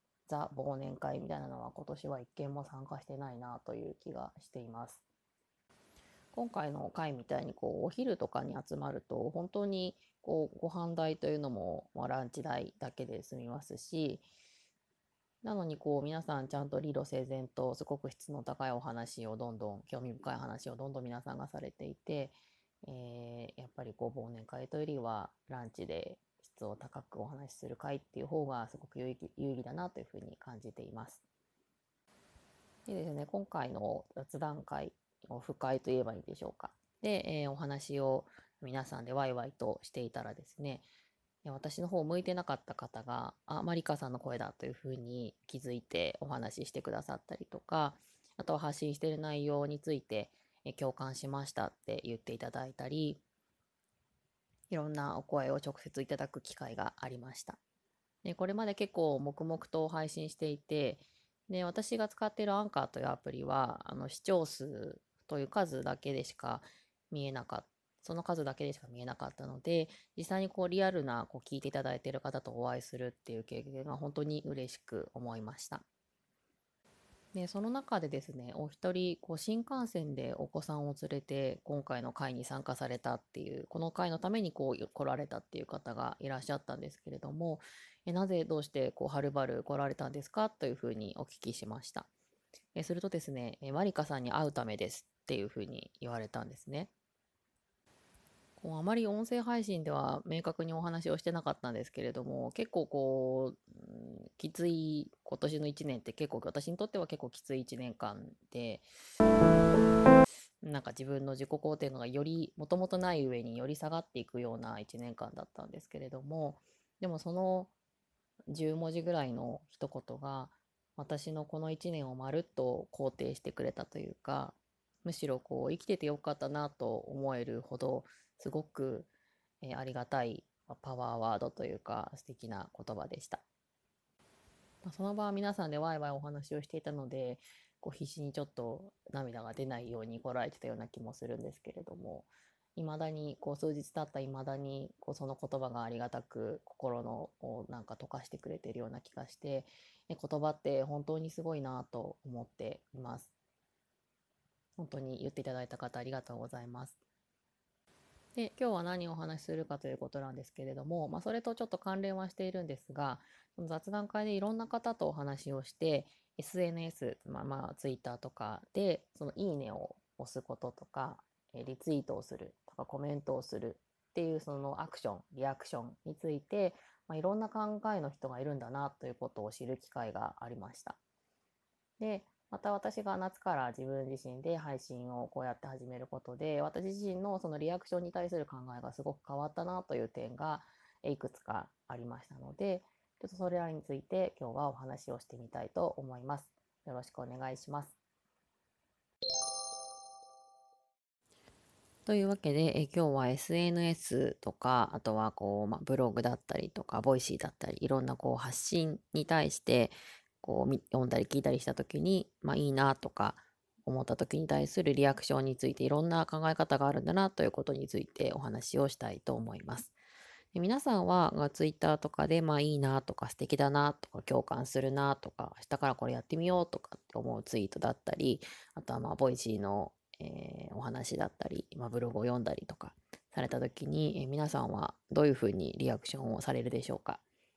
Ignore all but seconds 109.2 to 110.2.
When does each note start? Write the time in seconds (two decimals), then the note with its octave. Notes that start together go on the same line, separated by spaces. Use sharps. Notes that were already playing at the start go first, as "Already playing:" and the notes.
Already playing: G2 A3 E4
109.41 E3
109.74 A3
110.06 E3 C4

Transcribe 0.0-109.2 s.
ザ忘年会みたいなのは今年は一件も参加してないなという気がしています。今回の会みたいにこうお昼とかに集まると本当にこうご飯代というのも、まあ、ランチ代だけで済みますしなのにこう皆さんちゃんと理路整然とすごく質の高いお話をどんどん興味深い話をどんどん皆さんがされていて、えーやっぱりこう忘年会というよりはランチで質を高くお話しする会っていう方がすごく有意義有意義だなというふうに感じています。でですね、今回の雑談会、オフ会といえばいいでしょうか。で、えーお話を皆さんでワイワイとしていたらですね、私の方向いてなかった方が、あ、マリカさんの声だというふうに気づいてお話ししてくださったりとか、あとは発信している内容についてえ共感しましたって言っていただいたり、いろんなお声を直接いただく機会がありました。で、これまで結構黙々と配信していて、で、私が使っているアンカーというアプリは、あの視聴数という数だけでしか見えなかった。その数だけでしか見えなかったので、実際にこうリアルなこう聞いていただいている方とお会いするっていう経験が本当に嬉しく思いました。で、その中でですね、お一人、こう新幹線でお子さんを連れて今回の会に参加されたっていう、この会のためにこう来られたっていう方がいらっしゃったんですけれども、えなぜどうしてこうはるばる来られたんですかというふうにお聞きしました。えするとですね、えマリカさんに会うためですっていうふうに言われたんですね。こうあまり音声配信では明確にお話をしてなかったんですけれども、結構こう、きつい今年の1年って結構私にとっては結構きつい1年間で、